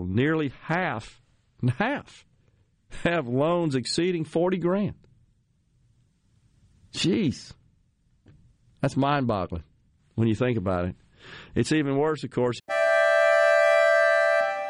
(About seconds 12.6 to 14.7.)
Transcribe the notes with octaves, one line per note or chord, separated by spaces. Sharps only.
D5 E5 G5